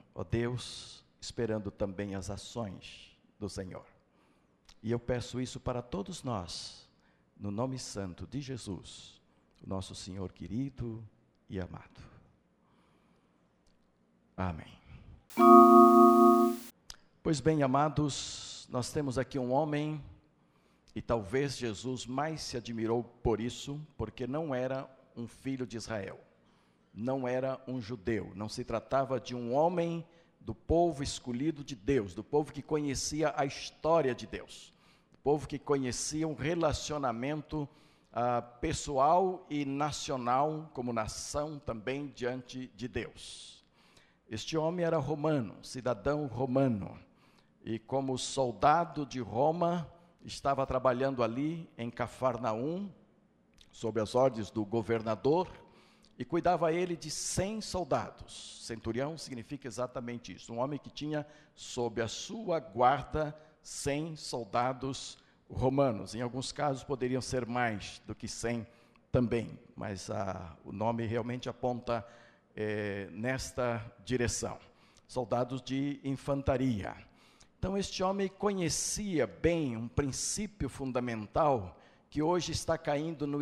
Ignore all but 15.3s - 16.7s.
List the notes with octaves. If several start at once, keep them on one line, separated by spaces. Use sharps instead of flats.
A#3 C4 F4 F5 C#6 D#6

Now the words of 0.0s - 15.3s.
ó Deus, esperando também as ações do Senhor. E eu peço isso para todos nós, no nome santo de Jesus, o nosso Senhor querido e amado. Amém.